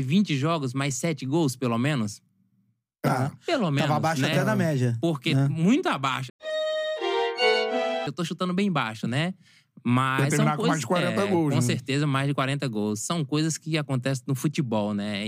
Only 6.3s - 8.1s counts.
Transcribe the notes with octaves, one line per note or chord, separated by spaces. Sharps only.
D#5 A#6
F4 G4 A#4
A3 B4 F#5 F6 C#7
B3 E5 G5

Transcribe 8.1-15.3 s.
eu tô chutando bem baixo, né? Mas são com mais de 40 é, gols, Com né? certeza, mais de 40 gols. São coisas que acontecem no futebol, né?